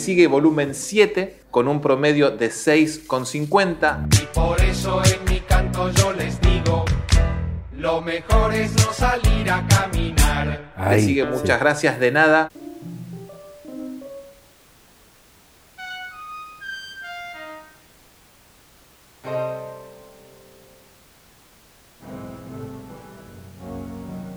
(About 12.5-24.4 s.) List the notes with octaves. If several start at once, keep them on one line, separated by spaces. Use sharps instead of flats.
D4 E4 F4
B2 E3 F3
G4
D5
C4 D#4
C#5
F#5
D#6
G6
F5
D#4
C3 G3 A4 C5 D#5
B1 G#2 E3 G#3 C4
G#1 A2 C3 G3 A3
B2 E3 G3
F#1
F#1 C2 F#2 F#3 A#3 C#4
C3 D#3 F#3 G3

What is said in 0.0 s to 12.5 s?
sigue volumen 7 con un promedio de 6,50. Y por eso en mi canto yo les digo, lo mejor es no salir a caminar. Le sigue sí. muchas gracias de nada